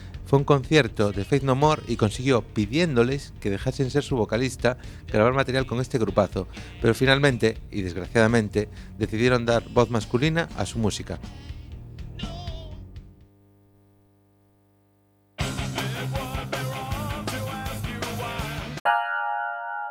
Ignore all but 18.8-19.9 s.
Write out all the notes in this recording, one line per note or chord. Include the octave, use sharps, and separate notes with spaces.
D5 F5 G#5 A#5 F6 F#6